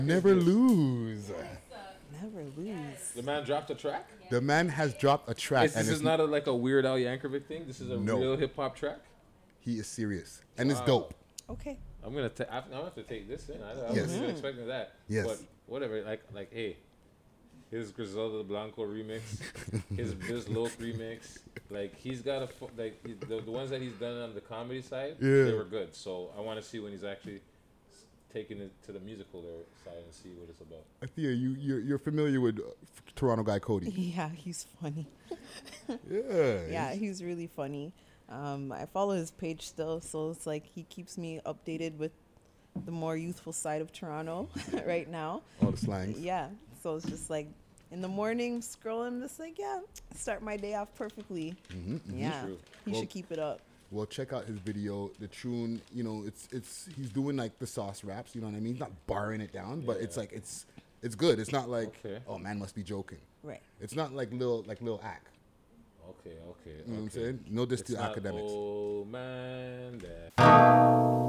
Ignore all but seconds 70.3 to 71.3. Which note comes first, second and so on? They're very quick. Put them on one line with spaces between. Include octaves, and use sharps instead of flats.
B2 A#3 D#4 A3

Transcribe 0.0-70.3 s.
is Never this? lose. Never lose. The man dropped a track. The man has dropped a track, Is, and this is not a, like a Weird Al Yankovic thing. This is a No. real hip hop track. he is serious, and it's dope. Okay. I'm gonna. ta- I'm gonna have to take this in. I, I Yes. wasn't even expecting that. Yes. But whatever. Like like hey, his Griselda Blanco remix, his Biz Loc remix. Like he's got a fu- like he- the, the ones that he's done on the comedy side. Yeah. They were good. So I want to see when he's actually taking it to the musical there side and see what it's about. Thea, you you're, you're familiar with uh, Toronto guy Cody? Yeah, he's funny. Yeah. Yeah, he's really funny. Um, I follow his page still, so it's like he keeps me updated with the more youthful side of Toronto right now. All the slangs. Yeah, so it's just like in the morning scrolling, just like yeah, start my day off perfectly. Yeah, True. he Well- should keep it up. Well, check out his video. The tune, you know, it's it's he's doing like the sauce raps. You know what I mean? He's not barring it down, but it's like it's it's good. It's not like Okay. oh man must be joking. Right. It's not like little like little act. Okay. Okay. You know what I'm saying? No It's to academics. Oh man. Dad.